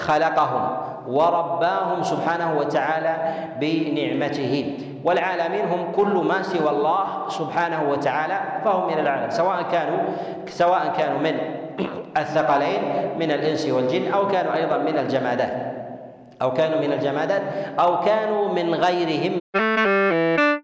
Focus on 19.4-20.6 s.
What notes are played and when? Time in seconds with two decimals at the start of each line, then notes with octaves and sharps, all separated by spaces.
19.55 G3
19.59 A3
19.77 A3
19.85 G3
20.11 E3
20.37 D4